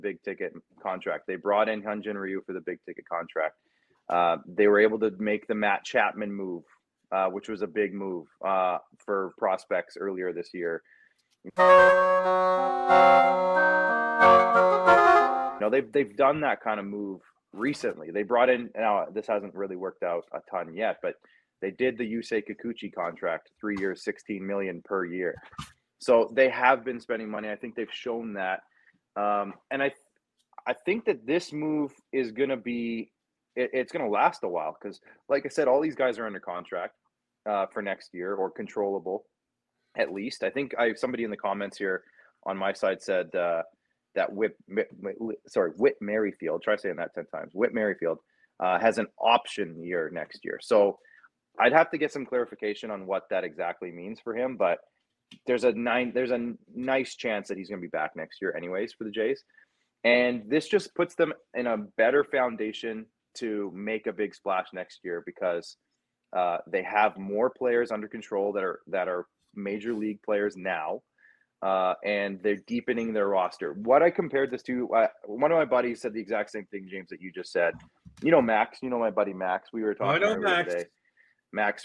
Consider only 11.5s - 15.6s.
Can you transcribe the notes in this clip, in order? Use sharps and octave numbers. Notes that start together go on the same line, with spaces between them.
F#3 D#5
C#5
C5
F#3 C#5
F#4
C4
F#3 F5
F#3
D#4
A#3
F#3 F#5
F#5
F#3 A#4
G#4
F4 A#4
G#4
F#4
G#4
C4